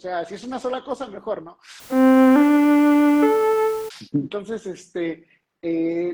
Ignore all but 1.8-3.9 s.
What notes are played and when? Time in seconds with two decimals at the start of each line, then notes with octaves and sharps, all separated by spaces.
1.93 C4
2.36 D4
3.22 A4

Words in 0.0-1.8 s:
sea, si es una sola cosa, mejor, ¿no?